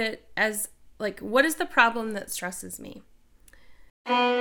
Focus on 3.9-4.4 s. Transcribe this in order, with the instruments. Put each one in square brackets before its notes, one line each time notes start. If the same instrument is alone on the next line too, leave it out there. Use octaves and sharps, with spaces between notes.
[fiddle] B3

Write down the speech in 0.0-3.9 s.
it as like, what is the problem that stresses me?